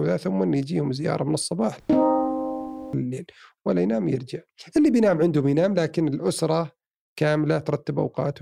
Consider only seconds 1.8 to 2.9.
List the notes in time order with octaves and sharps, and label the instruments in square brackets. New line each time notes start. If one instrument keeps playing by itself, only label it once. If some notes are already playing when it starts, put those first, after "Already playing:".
[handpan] C4 D#4